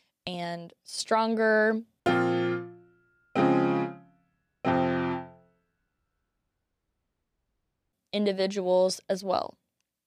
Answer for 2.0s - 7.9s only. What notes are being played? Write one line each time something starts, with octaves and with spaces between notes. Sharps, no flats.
A#2 F3 C4 F4
C#3 F3 G#3 C4
F2 C3 F3 C4